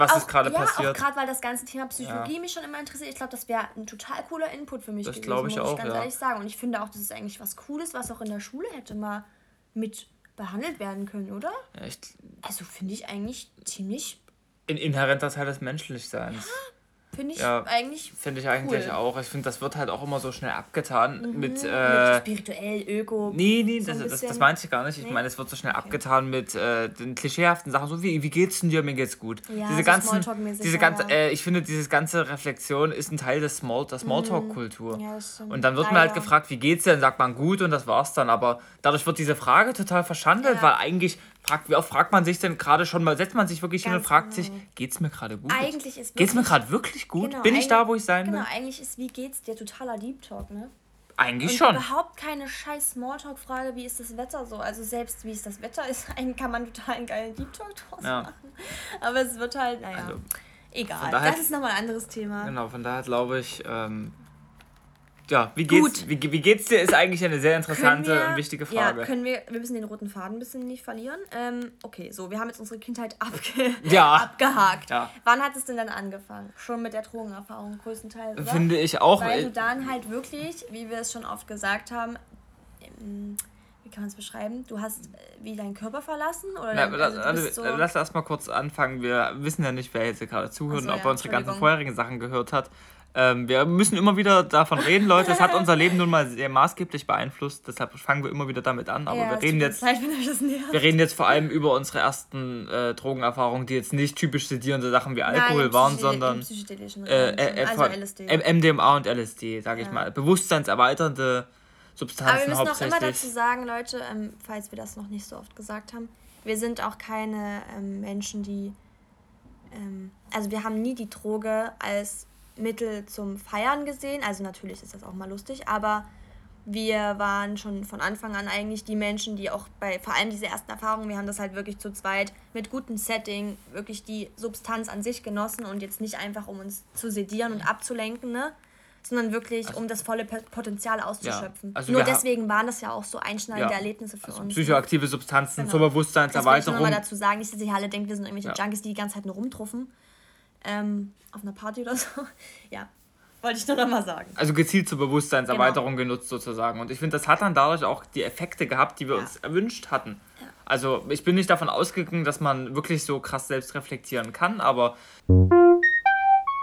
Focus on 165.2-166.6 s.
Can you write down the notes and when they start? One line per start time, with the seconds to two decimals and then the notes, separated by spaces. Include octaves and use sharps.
165.29 F#2
165.51 F4
165.83 A#6
166.06 G5
166.47 C#6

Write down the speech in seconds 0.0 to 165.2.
Was auch, ist gerade ja, passiert? Gerade, weil das ganze Thema Psychologie ja. mich schon immer interessiert. Ich glaube, das wäre ein total cooler Input für mich das gewesen. Das glaube ich muss auch, ich ganz ehrlich sagen. Und ich finde auch, das ist eigentlich was Cooles, was auch in der Schule hätte mal mit behandelt werden können, oder? Echt? Also finde ich eigentlich ziemlich ein inhärenter Teil des Menschlichseins. Finde ich ja, eigentlich. Finde ich eigentlich cool. auch. Ich finde, das wird halt auch immer so schnell abgetan mhm. mit, äh, mit. spirituell, öko. Nee, nee, so das, das, das meinte ich gar nicht. Ich nee. meine, es wird so schnell okay. abgetan mit äh, den klischeehaften Sachen, so wie, wie geht's denn dir? Mir geht's gut. Ja, diese so ganzen. Diese ganze, ja. äh, ich finde, diese ganze Reflexion ist ein Teil des Small, der Smalltalk-Kultur. Mhm. Ja, und dann wird man halt gefragt, wie geht's dir? Dann sagt man gut und das war's dann. Aber dadurch wird diese Frage total verschandelt, weil eigentlich fragt, wie oft fragt man sich denn gerade schon mal, setzt man sich wirklich Ganz hin und fragt genau. sich, geht's mir gerade gut? Eigentlich ist Geht's mir gerade wirklich gut? Genau, Bin ich da, wo ich sein genau, will? Genau, eigentlich ist, wie geht's dir, totaler Deep Talk, ne? Eigentlich und schon. überhaupt keine scheiß Smalltalk-Frage, wie ist das Wetter so? Also selbst wie ist das Wetter ist, kann man total einen geilen Deep Talk draus ja. machen. Aber es wird halt, naja. Also Egal, das ist nochmal ein anderes Thema. Genau, von daher glaube ich, ähm, ja, wie geht's, wie, wie geht's dir, ist eigentlich eine sehr interessante wir, und wichtige Frage. Ja, können wir, wir müssen den roten Faden ein bisschen nicht verlieren. Ähm, okay, so, wir haben jetzt unsere Kindheit abge ja. abgehakt. Ja. Wann hat es denn dann angefangen? Schon mit der Drogenerfahrung größtenteils, oder? Finde ich auch. Weil du dann halt wirklich, wie wir es schon oft gesagt haben, wie kann man es beschreiben? Du hast äh, wie deinen Körper verlassen? Oder Na, also also, so lass erst mal kurz anfangen. Wir wissen ja nicht, wer jetzt hier gerade zuhört so, und ob ja, er unsere ganzen vorherigen Sachen gehört hat. Ähm, wir müssen immer wieder davon reden, Leute. Es hat unser Leben nun mal sehr maßgeblich beeinflusst. Deshalb fangen wir immer wieder damit an. Aber ja, wir reden jetzt. Leid, wir reden jetzt vor allem über unsere ersten äh, Drogenerfahrungen, die jetzt nicht typisch sedierende Sachen wie Alkohol Nein, waren, sondern äh, äh, also LSD. MDMA und LSD, sage ja. ich mal. Bewusstseinserweiternde Substanzen Aber wir müssen auch immer dazu sagen, Leute, ähm, falls wir das noch nicht so oft gesagt haben, wir sind auch keine ähm, Menschen, die ähm, also wir haben nie die Droge als Mittel zum Feiern gesehen. Also natürlich ist das auch mal lustig, aber wir waren schon von Anfang an eigentlich die Menschen, die auch bei vor allem diese ersten Erfahrungen, wir haben das halt wirklich zu zweit mit gutem Setting wirklich die Substanz an sich genossen und jetzt nicht einfach um uns zu sedieren und abzulenken, ne? sondern wirklich also, um das volle Potenzial auszuschöpfen. Ja, also Nur deswegen waren das ja auch so einschneidende ja, Erlebnisse für also uns. Psychoaktive Substanzen genau. zur Bewusstseinserweiterung. Das will ich nur mal dazu sagen, nicht, dass ihr alle denkt, wir sind irgendwelche ja. Junkies, die die ganze Zeit nur rumtruffen ähm, auf einer Party oder so. ja, wollte ich nur noch mal sagen. Also gezielt zur Bewusstseinserweiterung genau. genutzt sozusagen. Und ich finde, das hat dann dadurch auch die Effekte gehabt, die wir ja. uns erwünscht hatten. Ja. Also ich bin nicht davon ausgegangen, dass man wirklich so krass selbst reflektieren kann, aber